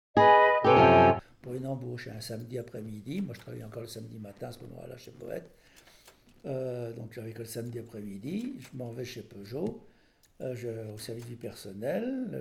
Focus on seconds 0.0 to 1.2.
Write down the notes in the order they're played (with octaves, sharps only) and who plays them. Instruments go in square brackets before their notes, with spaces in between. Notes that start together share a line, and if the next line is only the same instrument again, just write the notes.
[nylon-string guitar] G#4 [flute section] B4 D#5 B5
[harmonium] C3 A4 [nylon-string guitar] G4 B4 [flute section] C#5 G5 G#5
[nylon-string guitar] F#2 F3